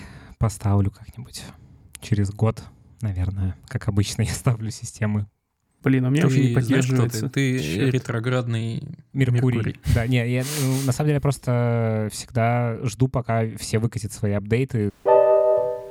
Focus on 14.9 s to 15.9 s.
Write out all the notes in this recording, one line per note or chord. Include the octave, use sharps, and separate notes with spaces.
G4 B4 D5 D#5 A5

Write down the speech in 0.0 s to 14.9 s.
поставлю как-нибудь. Через год, наверное, как обычно, я ставлю системы Блин, а у меня уже не Ты знаешь, кто поддерживается. ты? Ты ретроградный Меркурий. Меркурий. Да, не, я, ну, на самом деле я просто всегда жду, пока все выкатят свои апдейты